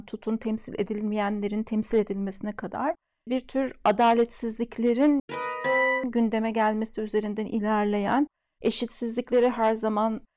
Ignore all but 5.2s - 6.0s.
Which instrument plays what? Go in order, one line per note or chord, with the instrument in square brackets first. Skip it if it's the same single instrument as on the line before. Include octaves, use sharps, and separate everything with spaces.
[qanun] A#4 B4 D#5
[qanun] C4 [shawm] B5